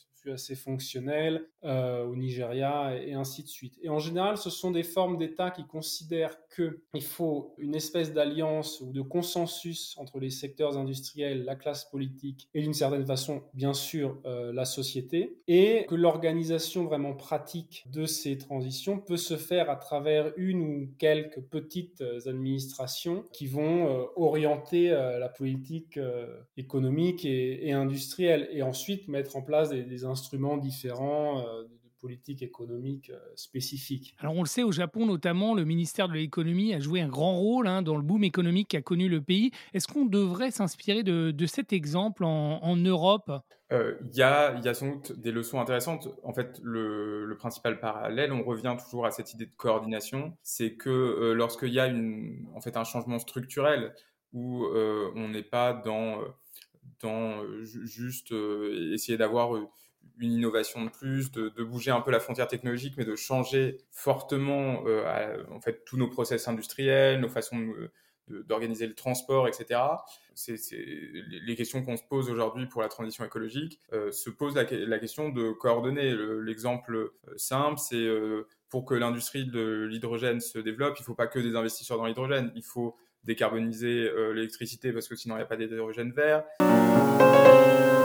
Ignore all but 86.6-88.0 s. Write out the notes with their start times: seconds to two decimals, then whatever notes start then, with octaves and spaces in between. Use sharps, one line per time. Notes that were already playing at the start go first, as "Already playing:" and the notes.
Already playing: B2 F#3 D4 D5
86.69 A#2
86.95 C#3
87.20 C#3 C5
87.33 C#5
87.45 C3 C4 C5